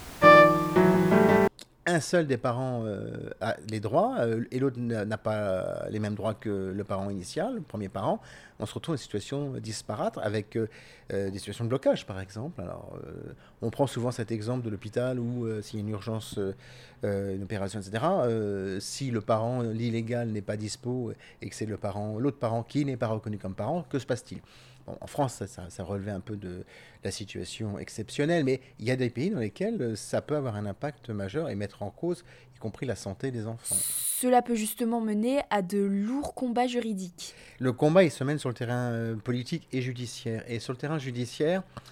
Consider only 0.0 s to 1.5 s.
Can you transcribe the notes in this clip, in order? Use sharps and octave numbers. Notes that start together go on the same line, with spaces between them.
D#3 F3 D5
E3 F#3
E3
G3 A3
G3 A3